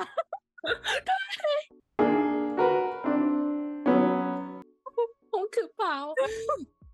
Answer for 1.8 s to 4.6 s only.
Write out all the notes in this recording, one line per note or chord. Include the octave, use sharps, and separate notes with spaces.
A#3 D4 G#4
F#4 A#4 B4
C4 D4
F#3 B3 C#4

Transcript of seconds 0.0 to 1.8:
对，